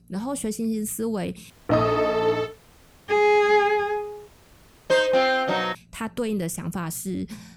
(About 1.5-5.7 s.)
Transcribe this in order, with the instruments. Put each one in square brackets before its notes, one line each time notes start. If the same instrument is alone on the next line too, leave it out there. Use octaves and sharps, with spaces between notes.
[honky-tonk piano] A#1 D#4 D#6 [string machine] A4
[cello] G#4
[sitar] D#4 C5
C4 F4
B2 F#3 D#4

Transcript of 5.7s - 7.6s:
它对应的想法是，